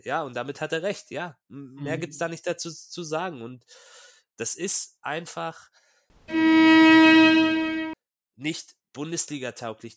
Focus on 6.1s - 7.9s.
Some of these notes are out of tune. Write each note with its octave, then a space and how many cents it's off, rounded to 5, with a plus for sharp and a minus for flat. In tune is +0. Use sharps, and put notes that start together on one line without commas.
D#4 +45